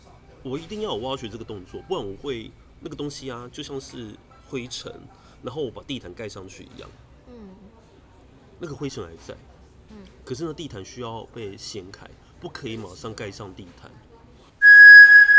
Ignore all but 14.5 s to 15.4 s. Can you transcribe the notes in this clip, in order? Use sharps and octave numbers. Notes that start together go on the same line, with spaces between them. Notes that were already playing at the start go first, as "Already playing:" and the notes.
G#6